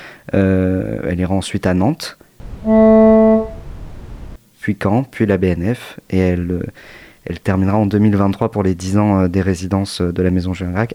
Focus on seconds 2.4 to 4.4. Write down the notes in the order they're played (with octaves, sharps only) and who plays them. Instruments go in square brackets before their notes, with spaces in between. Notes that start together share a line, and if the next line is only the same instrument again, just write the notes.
[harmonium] A3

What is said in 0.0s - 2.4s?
elle ira ensuite à Nantes,